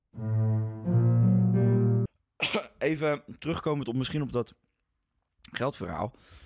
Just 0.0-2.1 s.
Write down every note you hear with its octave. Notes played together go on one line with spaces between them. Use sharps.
A2
A#2 F3
F#3
A#2 G3